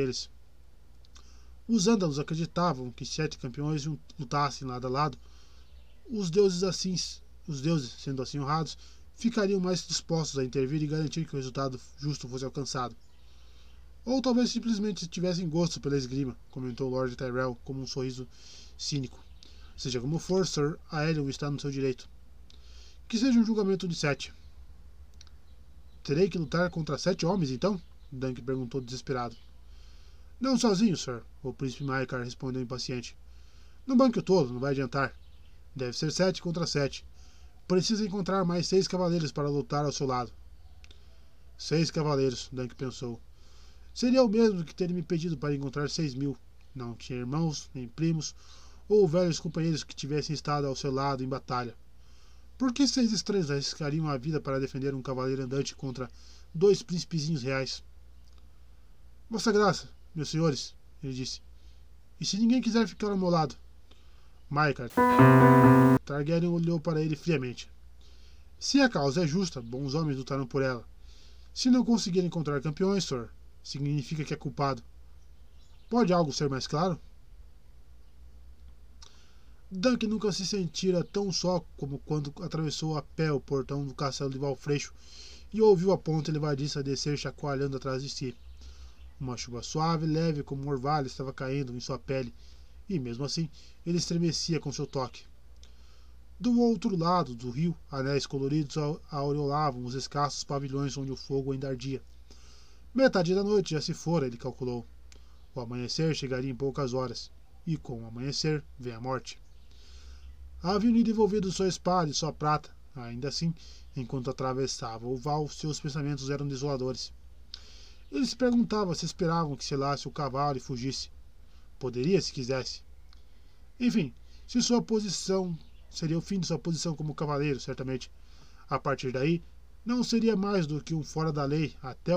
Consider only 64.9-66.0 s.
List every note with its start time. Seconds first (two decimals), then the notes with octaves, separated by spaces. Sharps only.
64.97 B3
65.19 C3
65.41 B3
65.63 C3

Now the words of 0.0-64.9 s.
eles. Os ândalos acreditavam que sete campeões lutassem lado a lado. Os deuses assim, os deuses, sendo assim honrados, ficariam mais dispostos a intervir e garantir que o resultado justo fosse alcançado. Ou talvez simplesmente tivessem gosto pela esgrima, comentou Lord Tyrell com um sorriso cínico. Seja como for, Sir Aelion está no seu direito. Que seja um julgamento de sete. Terei que lutar contra sete homens, então? Dunk perguntou desesperado. Não sozinho, Sir, o príncipe Maekar respondeu impaciente. No banco todo, não vai adiantar. Deve ser sete contra sete. Precisa encontrar mais seis cavaleiros para lutar ao seu lado. Seis cavaleiros, Dunk pensou. Seria o mesmo que ter me pedido para encontrar seis mil. Não tinha irmãos, nem primos, ou velhos companheiros que tivessem estado ao seu lado em batalha. Por que seis estranhos arriscariam a vida para defender um cavaleiro andante contra dois príncipezinhos reais? Vossa Graça, meus senhores, ele disse. E se ninguém quiser ficar ao meu lado? Maikar